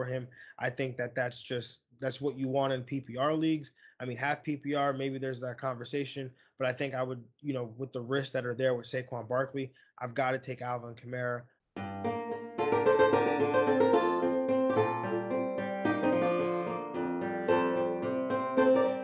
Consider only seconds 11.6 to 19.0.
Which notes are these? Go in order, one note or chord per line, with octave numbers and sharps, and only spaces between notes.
G2
A#3
A#3
D3 F4 A4
G4 A#4
D3 A4 C5
A4 C5
D3 G4 A#4
G4 A#4
D3 F4 A4
A4 C5
C4 A4
A#4
F2 F4 A4
C4
C4
G4
A#2 F4 A4
G3
C4
G3
A#3 D#4 G4
C4 D#4
F3
D4 F4
D3
A#3
F2
G3
F2 A4 C5
G3
C3
C4
C4 A4 C5
A#4 D5
G3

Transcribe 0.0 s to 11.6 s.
him. I think that that's just that's what you want in PPR leagues. I mean, half PPR, maybe there's that conversation, but I think I would, you know, with the risks that are there with Saquon Barkley, I've got to take Alvin Kamara,